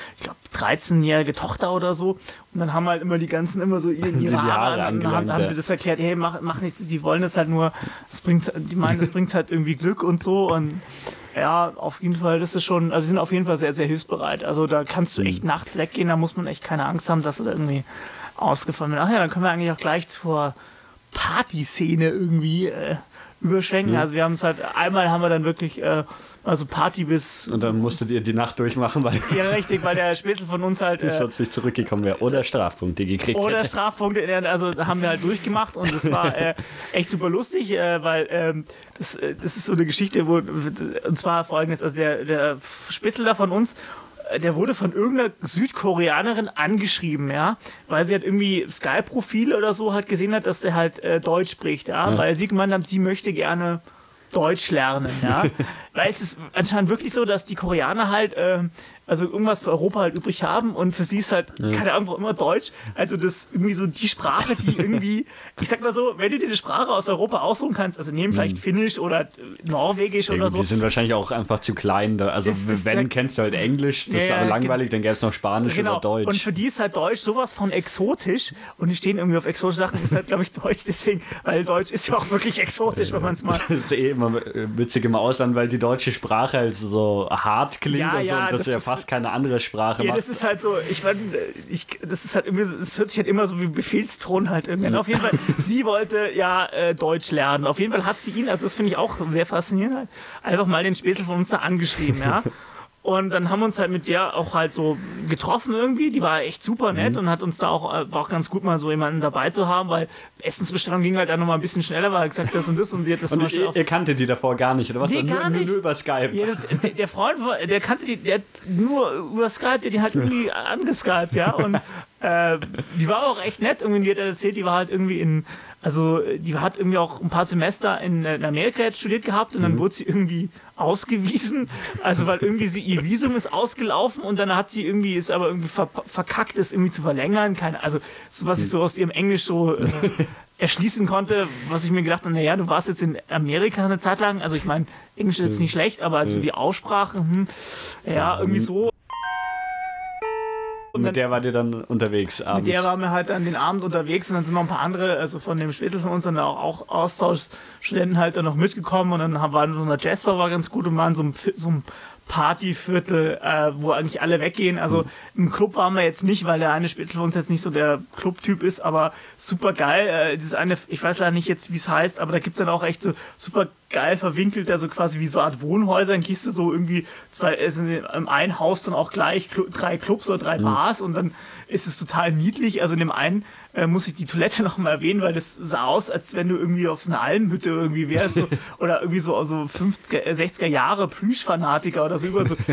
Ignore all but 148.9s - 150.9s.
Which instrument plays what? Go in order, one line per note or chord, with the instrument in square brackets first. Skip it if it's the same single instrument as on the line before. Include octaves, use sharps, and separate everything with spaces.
[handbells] A#5 C6
[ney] F#5 [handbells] G6
[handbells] A4 A#5 [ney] A5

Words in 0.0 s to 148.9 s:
ich glaube, 13-jährige Tochter oder so. Und dann haben halt immer die ganzen immer so ihre, ihre Haare, Haare an. Haben, haben sie das erklärt, hey, mach, mach nichts, die wollen das halt nur, das bringt, die meinen, das bringt halt irgendwie Glück und so. Und ja, auf jeden Fall, das ist schon, also sie sind auf jeden Fall sehr, sehr hilfsbereit. Also da kannst du echt mhm. nachts weggehen, da muss man echt keine Angst haben, dass irgendwie ausgefallen wird. Ach ja, dann können wir eigentlich auch gleich zur Partyszene irgendwie äh, überschenken. Mhm. Also wir haben es halt, einmal haben wir dann wirklich äh, also Party bis. Und dann musstet ihr die Nacht durchmachen, weil. ja, richtig, weil der Spätzle von uns halt. Äh, nicht zurückgekommen wäre. Oder Strafpunkte gekriegt Oder hätte. Strafpunkte, also haben wir halt durchgemacht und das war äh, echt super lustig, äh, weil ähm, das, äh, das ist so eine Geschichte, wo. Und zwar folgendes: Also der, der Spätzle da von uns der wurde von irgendeiner Südkoreanerin angeschrieben, ja, weil sie halt irgendwie Sky-Profile oder so halt gesehen hat, dass der halt äh, Deutsch spricht, ja, ja. weil sie gemeint hat, sie möchte gerne Deutsch lernen, ja. weil es ist anscheinend wirklich so, dass die Koreaner halt äh, also irgendwas für Europa halt übrig haben und für sie ist halt, ja. keine Ahnung, immer Deutsch. Also das irgendwie so die Sprache, die irgendwie, ich sag mal so, wenn du dir eine Sprache aus Europa aussuchen kannst, also nehmen vielleicht mhm. Finnisch oder äh, Norwegisch ja, oder so. Die sind wahrscheinlich auch einfach zu klein. Da. Also das wenn, ist, kennst du halt Englisch, das ja, ist aber langweilig, dann gäbe es noch Spanisch genau. oder Deutsch. Und für die ist halt Deutsch sowas von exotisch und die stehen irgendwie auf exotische Sachen, ist halt, glaube ich, Deutsch deswegen, weil Deutsch ist ja auch wirklich exotisch, wenn man es mal... Das ist eh immer witzig im Ausland, weil die deutsche Sprache halt so hart klingt ja, und so, das, das ist ja fast fast keine andere Sprache ja, das ist halt so, ich meine, ich, das ist halt irgendwie, es hört sich halt immer so wie Befehlston halt irgendwie. Auf jeden Fall, sie wollte ja äh, Deutsch lernen. Auf jeden Fall hat sie ihn, also das finde ich auch sehr faszinierend, halt, einfach mal den Späßel von uns da angeschrieben, ja. Und dann haben wir uns halt mit der auch halt so getroffen irgendwie. Die war echt super nett mhm. und hat uns da auch, äh, war auch ganz gut, mal so jemanden dabei zu haben, weil Essensbestellung ging halt dann nochmal ein bisschen schneller, weil er gesagt das und das und sie hat das und ihr, ihr kannte die davor gar nicht, oder was? Nee, gar nur, nicht. nur über Skype. Ja, der, der, Freund, der kannte die, der nur über Skype, der die halt irgendwie angeskypt, ja. Und äh, die war auch echt nett. Irgendwie, die hat erzählt, die war halt irgendwie in also die hat irgendwie auch ein paar Semester in, in Amerika jetzt studiert gehabt und dann mhm. wurde sie irgendwie ausgewiesen. Also weil irgendwie sie, ihr Visum ist ausgelaufen und dann hat sie irgendwie, ist aber irgendwie ver verkackt, es irgendwie zu verlängern. Keine, also so was ich so aus ihrem Englisch so äh, erschließen konnte, was ich mir gedacht habe, naja, du warst jetzt in Amerika eine Zeit lang, also ich meine, Englisch ist jetzt nicht schlecht, aber also die Aussprache, hm, ja, irgendwie so.